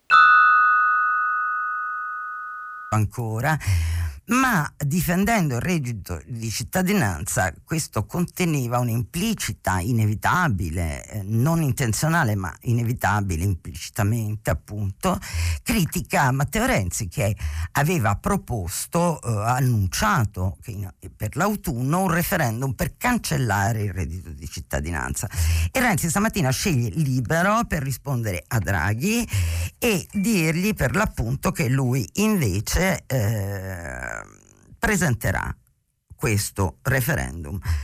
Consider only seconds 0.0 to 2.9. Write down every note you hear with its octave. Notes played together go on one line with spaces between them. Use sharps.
D#6 E6 F#6 E7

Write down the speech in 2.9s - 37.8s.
ancora ma difendendo il reddito di cittadinanza questo conteneva un'implicita, inevitabile, eh, non intenzionale ma inevitabile implicitamente appunto, critica a Matteo Renzi che aveva proposto, eh, annunciato in, per l'autunno un referendum per cancellare il reddito di cittadinanza. E Renzi stamattina sceglie libero per rispondere a Draghi e dirgli per l'appunto che lui invece... Eh, presenterà questo referendum